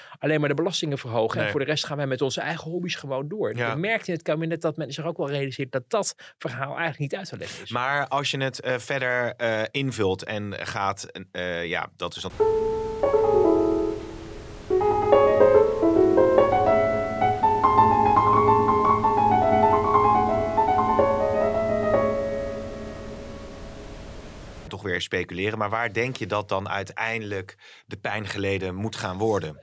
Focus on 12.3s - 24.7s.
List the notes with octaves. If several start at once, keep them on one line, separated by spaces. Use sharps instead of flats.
A4
C#5
A4
G#4
F#4
E4
F#4
G#4
G#4
G#4
C#5
D#5
C5
A4
E4
F#4
C5
C#5
F#5
E5
F#5
A5
C6
A5
G#5
G#5
C6
C6
C#6
C6
A5
C6
C#6
C6
A5
G#5
F#5
E5
F#5
A5
C6
C#6
C6
G#5
F#5
E5
A5
F#5
C6
A5
C#5
D#5
D#5
E5
E5
D#5
D#5
C#5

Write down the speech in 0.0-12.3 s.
alleen maar de belastingen verhogen. Nee. En voor de rest gaan wij met onze eigen hobby's gewoon door. Ja. Je merkt in het kabinet dat men zich ook wel realiseert dat dat verhaal eigenlijk niet uit te leggen is. Maar als je het eh, verder eh, invult en gaat, eh, ja, dat is dan